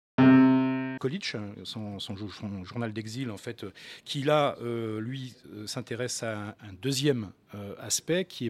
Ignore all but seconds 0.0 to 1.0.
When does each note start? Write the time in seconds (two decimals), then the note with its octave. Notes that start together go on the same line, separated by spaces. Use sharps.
0.18 C3